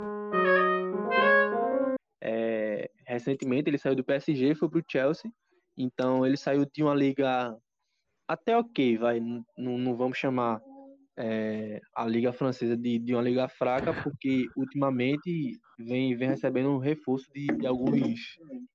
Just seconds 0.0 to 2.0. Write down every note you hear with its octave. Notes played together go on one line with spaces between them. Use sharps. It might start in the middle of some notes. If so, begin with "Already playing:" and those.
Already playing: G#3
F#3 D#5
C#5
D#5
G#3
A#3
C5
G#3 C#5
A#3
C4
C#4
C4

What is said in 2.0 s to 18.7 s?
é, recentemente ele saiu do PSG e foi pro Chelsea, então ele saiu de uma liga até ok, vai, não, não vamos chamar é, a Liga Francesa de, de uma liga fraca, porque ultimamente vem, vem recebendo um reforço de, de alguns,